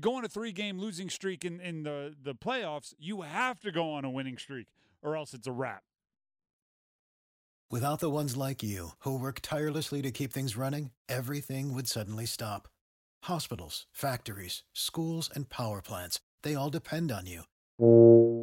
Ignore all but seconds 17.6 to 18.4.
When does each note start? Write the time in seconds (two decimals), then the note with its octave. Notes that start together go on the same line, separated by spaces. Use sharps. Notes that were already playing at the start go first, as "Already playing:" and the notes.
17.81 A#2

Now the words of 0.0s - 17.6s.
go on a three game losing streak in, in the, the playoffs, you have to go on a winning streak or else it's a wrap. Without the ones like you, who work tirelessly to keep things running, everything would suddenly stop. Hospitals, factories, schools, and power plants, they all depend on you.